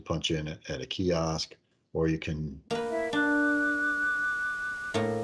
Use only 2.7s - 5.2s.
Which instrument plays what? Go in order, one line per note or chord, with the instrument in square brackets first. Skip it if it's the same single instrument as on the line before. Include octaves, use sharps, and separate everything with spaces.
[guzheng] A#3 B4
[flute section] E4 E5
[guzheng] D4 [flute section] D6 F#6
[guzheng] A2 A#3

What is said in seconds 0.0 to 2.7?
punch in at, a kiosk, or you can